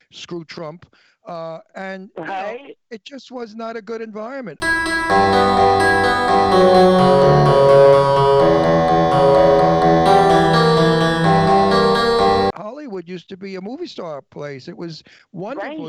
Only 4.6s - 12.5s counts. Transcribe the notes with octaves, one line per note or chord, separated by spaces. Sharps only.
E4
E4
G2
B3
G2
E4
B3
G2
F#3
F#3
C#3
D2
C#3
C#3
C#3
C#3
E2
E2
E2
C#3
E2
E2
E2
G3
E3
A#3
E3
E3
G2
G2
A#3
A#3
G2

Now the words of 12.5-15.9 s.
Hollywood used to be a movie star place. It was wonderful.